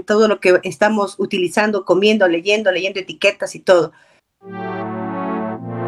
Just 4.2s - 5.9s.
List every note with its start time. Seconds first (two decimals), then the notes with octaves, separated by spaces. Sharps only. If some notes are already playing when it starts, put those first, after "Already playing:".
4.43 A2 F#3 A3 G4
4.99 C#4
5.54 A#2 F3 A3 C4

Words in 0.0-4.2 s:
todo lo que estamos utilizando, comiendo, leyendo, leyendo etiquetas y todo.